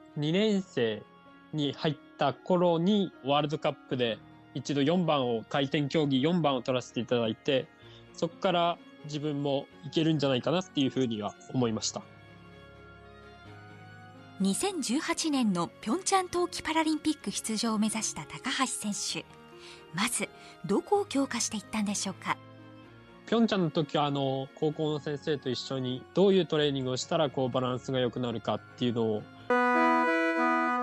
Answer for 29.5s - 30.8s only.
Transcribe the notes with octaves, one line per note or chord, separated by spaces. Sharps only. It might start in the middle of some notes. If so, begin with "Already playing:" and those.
Already playing: B3 B4
E4
E4
B3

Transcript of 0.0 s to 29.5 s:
2年生 に入った頃にワールドカップで 一度4番を、回転競技4番を取らせていただいて、そこから自分もいけるんじゃないかなっていうふうには思いました。2018年のピョンチャン冬季パラリンピック出場を目指した高橋選手。まず、どこを強化していったんでしょうか？ピョンチャンの時はあの、高校の先生と一緒にどういうトレーニングをしたらこうバランスが良くなるかっていうのを